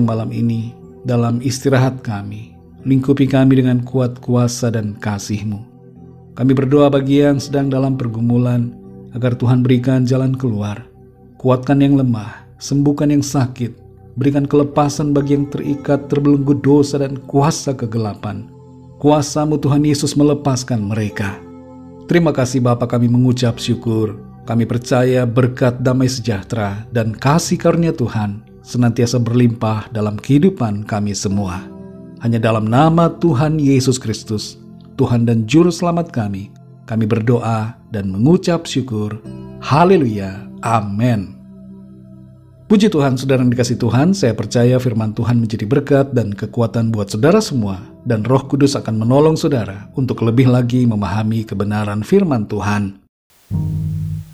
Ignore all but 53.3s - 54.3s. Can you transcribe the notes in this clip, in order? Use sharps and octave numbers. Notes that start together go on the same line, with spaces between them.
G1 F2 D#3